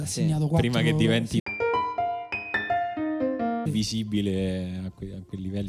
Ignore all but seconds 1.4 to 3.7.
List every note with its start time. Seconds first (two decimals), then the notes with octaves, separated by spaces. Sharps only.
1.46 D7
1.60 A#4
1.74 B5
1.98 F5
2.32 D#7
2.54 A6
2.70 F5
2.97 D#4
3.20 C4
3.39 A#3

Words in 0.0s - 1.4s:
ha Sì. segnato quattro Prima che diventi sì.